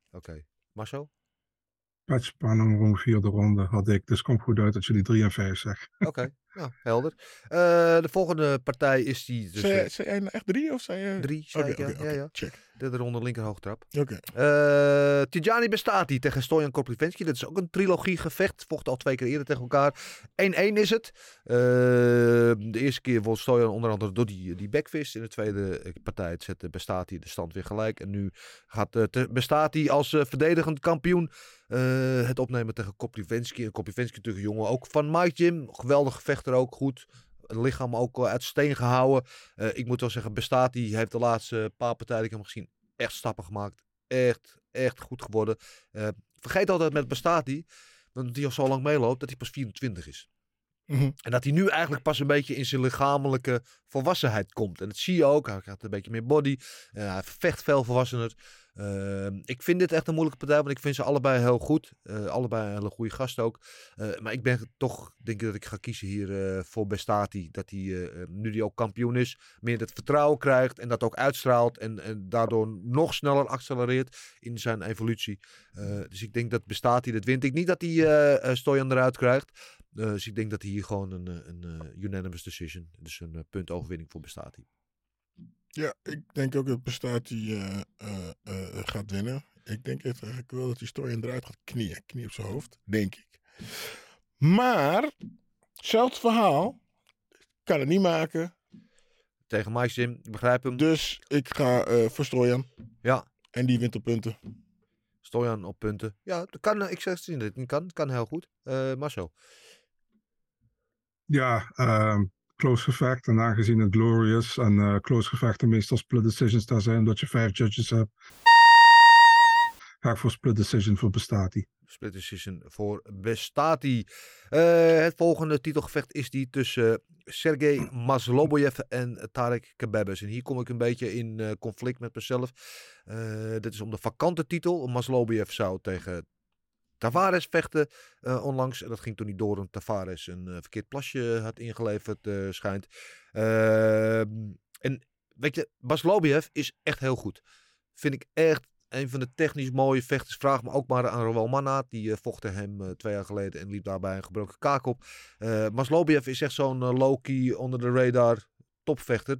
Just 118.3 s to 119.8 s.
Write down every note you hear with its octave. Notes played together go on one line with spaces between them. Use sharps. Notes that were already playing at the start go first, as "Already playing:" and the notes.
A#5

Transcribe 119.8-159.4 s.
ga ik voor split decision voor Bestati. Split decision voor Bestati. Eh, het volgende titelgevecht is die tussen Sergej Masloboyev en Tarek Kebabes. En hier kom ik een beetje in eh, conflict met mezelf. Eh, dit is om de vakante titel. Masloboyev zou tegen Tavares vechten eh, onlangs. Dat ging toen niet door omdat Tavares een eh, verkeerd plasje had ingeleverd, eh, schijnt. Ehm, en weet je, Maslobiev is echt heel goed. Vind ik echt een van de technisch mooie vechters. Vraag me ook maar aan Roel Mannaat. Die vocht tegen hem twee jaar geleden en liep daarbij een gebroken kaak op. Eh Maslobiev is echt zo'n low-key, onder de radar topvechter.